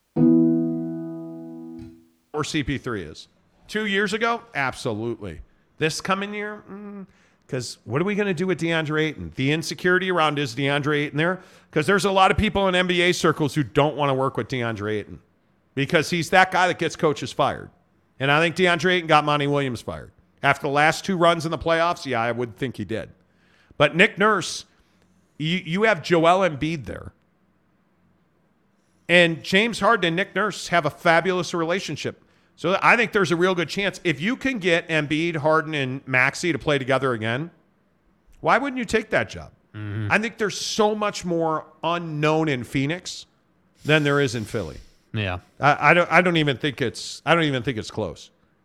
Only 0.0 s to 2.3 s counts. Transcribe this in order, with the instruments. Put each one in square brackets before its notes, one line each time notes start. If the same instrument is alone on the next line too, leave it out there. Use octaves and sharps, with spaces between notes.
[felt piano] E3 B3 E4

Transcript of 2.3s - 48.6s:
where CP3 is. Two years ago, absolutely. This coming year, mm, because what are we going to do with DeAndre Ayton? The insecurity around is DeAndre Ayton there? Because there's a lot of people in NBA circles who don't want to work with DeAndre Ayton because he's that guy that gets coaches fired. And I think DeAndre Ayton got Monty Williams fired. After the last two runs in the playoffs, yeah, I would think he did. But Nick Nurse, you, you have Joel Embiid there. And James Harden and Nick Nurse have a fabulous relationship. So I think there's a real good chance if you can get Embiid, Harden, and Maxey to play together again, why wouldn't you take that job? Mm-hmm. I think there's so much more unknown in Phoenix than there is in Philly. Yeah. I, I don't. I don't even think it's. I don't even think it's close.